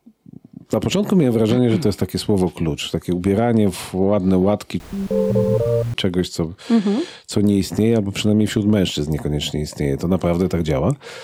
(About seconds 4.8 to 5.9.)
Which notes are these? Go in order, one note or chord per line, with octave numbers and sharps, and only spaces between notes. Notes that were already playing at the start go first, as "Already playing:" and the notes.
G3
G3 A4 C5
A#2
A4 C5
A#2
A#4 D5
A#2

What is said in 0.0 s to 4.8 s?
na początku miałem wrażenie, że to jest takie słowo klucz, takie ubieranie w ładne łatki